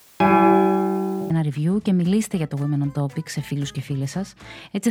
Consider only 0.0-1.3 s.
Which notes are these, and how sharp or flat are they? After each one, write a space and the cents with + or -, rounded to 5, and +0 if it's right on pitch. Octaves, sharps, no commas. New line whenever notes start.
G3 -35 E4 +20 G#5 +0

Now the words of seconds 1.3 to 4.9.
ένα review και μιλήστε για το Women on Topic σε φίλους και φίλες σας. Έτσι